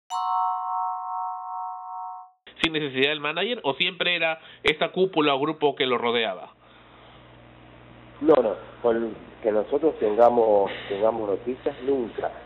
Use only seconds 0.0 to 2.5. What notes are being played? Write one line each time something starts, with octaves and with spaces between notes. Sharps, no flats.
F#5 A#5 C6 C#6 E6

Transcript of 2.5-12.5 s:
sin necesidad del manager, o siempre era esa cúpula o grupo que lo rodeaba. No, no, que nosotros tengamos tengamos noticias nunca.